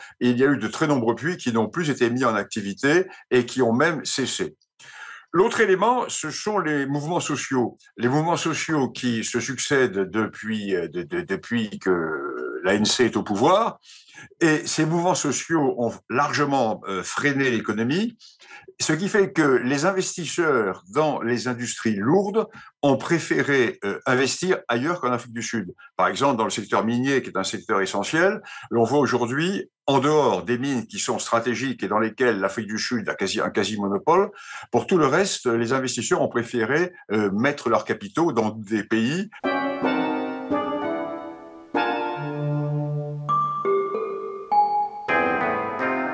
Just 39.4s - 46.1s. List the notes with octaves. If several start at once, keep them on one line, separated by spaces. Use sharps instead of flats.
C#4 F#4 D5 E5 G5
C4 D#4 F#4 A#4 F#5 A5
D4 G#4 D5
E4 F#5
D4 F4 A#4 F#5 G#5 A5
D3
D6
G4
A4
G#5
G1 E2 C4 G#4 G5
A2 B3
C3 C4 D#4 F4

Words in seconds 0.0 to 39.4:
il y a eu de très nombreux puits qui n'ont plus été mis en activité et qui ont même cessé. L'autre élément, ce sont les mouvements sociaux. Les mouvements sociaux qui se succèdent depuis, de, de, depuis que l'ANC est au pouvoir. Et ces mouvements sociaux ont largement euh, freiné l'économie, ce qui fait que les investisseurs dans les industries lourdes ont préféré euh, investir ailleurs qu'en Afrique du Sud. Par exemple, dans le secteur minier, qui est un secteur essentiel, l'on voit aujourd'hui, en dehors des mines qui sont stratégiques et dans lesquelles l'Afrique du Sud a quasi un quasi-monopole, pour tout le reste, les investisseurs ont préféré euh, mettre leurs capitaux dans des pays